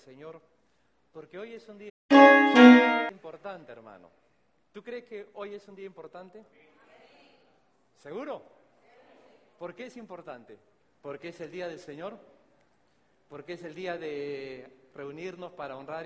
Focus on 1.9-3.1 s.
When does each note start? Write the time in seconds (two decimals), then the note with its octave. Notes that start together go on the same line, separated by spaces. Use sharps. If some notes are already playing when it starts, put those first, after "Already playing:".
2.11 C#4 D#4 G#4 C#5
2.55 A#3 B3 D#4 A#4 F5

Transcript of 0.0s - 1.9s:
Señor, porque hoy es un día